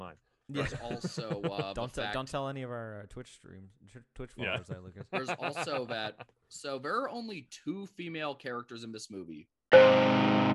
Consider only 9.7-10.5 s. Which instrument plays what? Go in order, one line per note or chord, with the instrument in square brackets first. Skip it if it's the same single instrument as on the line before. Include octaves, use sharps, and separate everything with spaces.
[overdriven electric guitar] G#2 C3 [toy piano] C5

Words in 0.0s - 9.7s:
mine. There's also uh, don't tell, fact- don't tell any of our uh, Twitch streams, Tw- Twitch Yeah. followers there, Lucas. There's also that. So there are only two female characters in this movie.